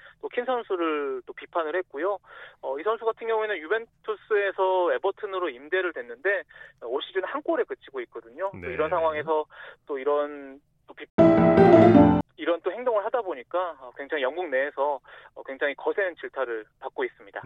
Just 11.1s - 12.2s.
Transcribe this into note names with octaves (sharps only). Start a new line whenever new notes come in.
A#1 E4
A#1
A#1 G4
F4
A2 E4
F4
F1 D4